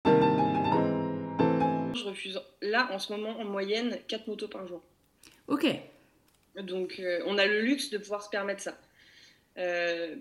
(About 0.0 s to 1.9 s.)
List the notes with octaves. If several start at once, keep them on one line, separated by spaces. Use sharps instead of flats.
C3 D#3 G3 A#3 A5
A5
G#5
G#5
A5
E3 G#3 C4 A#5
E3 A3 C4 A5
G#5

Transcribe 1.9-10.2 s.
je refuse. Là en ce moment en moyenne 4 motos par jour. Ok. Donc euh, on a le luxe de pouvoir se permettre ça. Euh,